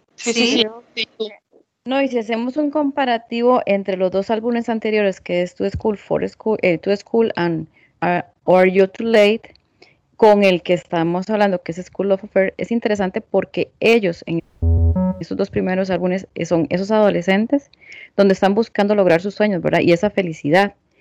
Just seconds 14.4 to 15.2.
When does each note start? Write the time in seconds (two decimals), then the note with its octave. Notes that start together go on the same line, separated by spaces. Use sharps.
14.62 E2
14.77 E2
14.96 F#3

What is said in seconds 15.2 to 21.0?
esos dos primeros álbumes eh, son esos adolescentes donde están buscando lograr sus sueños, ¿verdad? Y esa felicidad.